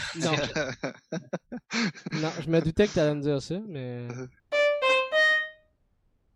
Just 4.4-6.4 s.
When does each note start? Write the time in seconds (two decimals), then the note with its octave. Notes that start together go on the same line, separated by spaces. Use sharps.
4.52 D5
4.82 C5
5.12 D#5